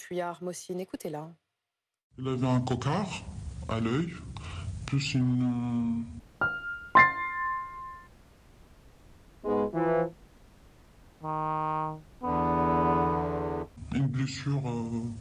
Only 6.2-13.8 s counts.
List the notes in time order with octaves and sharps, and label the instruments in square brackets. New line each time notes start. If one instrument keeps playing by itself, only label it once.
[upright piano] F6
C6 A6 C7
[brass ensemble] G#2 B2 G#3
E3 F3
[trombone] D#3
[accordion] E2 D3 [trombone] B3